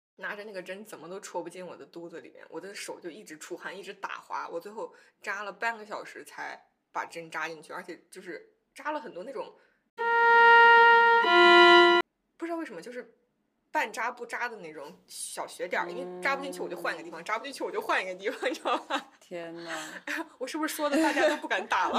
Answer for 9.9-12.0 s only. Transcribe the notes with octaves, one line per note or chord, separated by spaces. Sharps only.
A#4
F4 B5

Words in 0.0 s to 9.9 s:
拿着那个针怎么都戳不进我的肚子里面，我的手就一直出汗，一直打滑，我最后扎了半个小时才把针扎进去，而且就是扎了很多那种